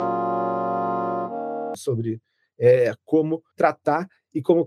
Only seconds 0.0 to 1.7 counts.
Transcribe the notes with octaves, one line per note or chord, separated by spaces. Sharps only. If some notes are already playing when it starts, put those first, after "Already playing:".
Already playing: A#2 F#3 C#4 F4 G#4
D#3 A#3 C#4